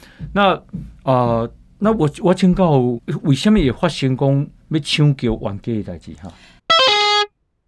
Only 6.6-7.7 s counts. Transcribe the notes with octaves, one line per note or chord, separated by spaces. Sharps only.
E5
C5
G#4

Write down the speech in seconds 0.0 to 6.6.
那呃，那我我请教，为什么也发生讲要抢救冤家的代志哈？